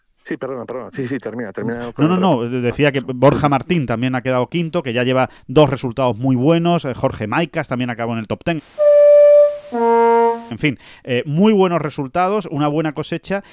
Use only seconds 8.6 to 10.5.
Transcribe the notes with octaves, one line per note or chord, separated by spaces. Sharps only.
D5
A#3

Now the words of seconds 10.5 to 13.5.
En fin, eh, muy buenos resultados, una buena cosecha.